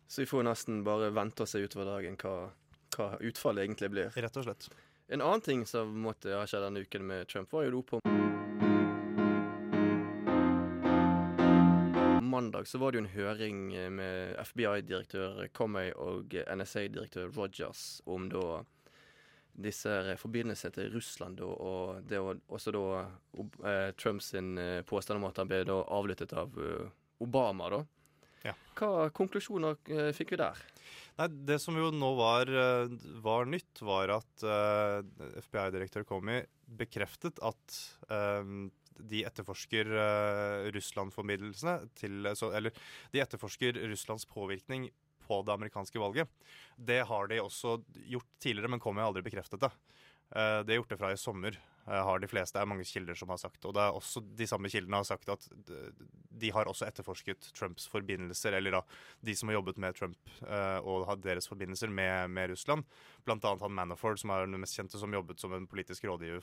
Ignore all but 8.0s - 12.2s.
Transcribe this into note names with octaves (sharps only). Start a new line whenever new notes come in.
G#2 G#3 F4
G#2 G#3 F4
G#2 G#3 F4
G#2 G#3 F4
F2 F3 C4 D#4
F2 F3 C4 D#4
F2 F3 C4 D#4
F2 F3 C4 D#4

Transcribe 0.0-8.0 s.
Så vi får nesten bare vente og se utover dagen hva, hva utfallet egentlig blir. Rett og slett. En annen ting som måtte ha skjedd denne uken med Trump, var jo da på